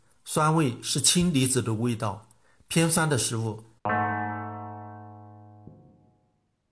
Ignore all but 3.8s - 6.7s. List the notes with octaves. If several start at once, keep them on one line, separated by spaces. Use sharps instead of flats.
G#2 A3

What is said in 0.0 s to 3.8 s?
酸味是氢离子的味道。偏酸的食物